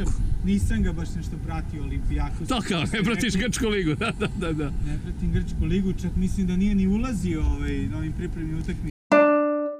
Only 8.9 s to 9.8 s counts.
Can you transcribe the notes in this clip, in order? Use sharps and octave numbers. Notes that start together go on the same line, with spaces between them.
D4